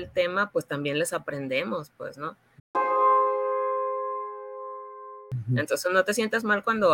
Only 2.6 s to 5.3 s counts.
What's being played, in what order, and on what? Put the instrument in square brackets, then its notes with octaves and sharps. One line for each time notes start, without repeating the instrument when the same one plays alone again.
[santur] G#4 C5 G#5